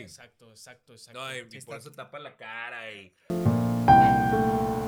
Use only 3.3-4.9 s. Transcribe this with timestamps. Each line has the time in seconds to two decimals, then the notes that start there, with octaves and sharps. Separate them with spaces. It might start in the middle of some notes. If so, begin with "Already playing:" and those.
Already playing: F3 A3
3.45 A#2
3.88 C2 G5
4.32 A3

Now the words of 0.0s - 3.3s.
Exacto, exacto, exacto. No, y, Sí, y por eso tapan la cara y